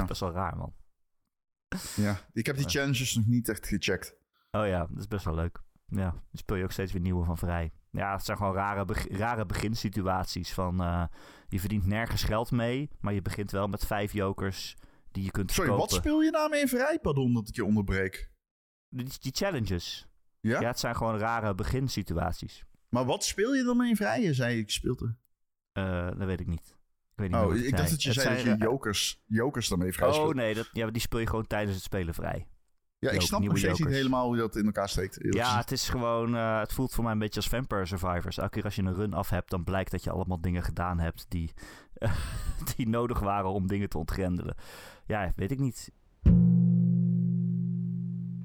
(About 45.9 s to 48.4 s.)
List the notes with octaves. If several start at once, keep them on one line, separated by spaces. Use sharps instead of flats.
B2 F3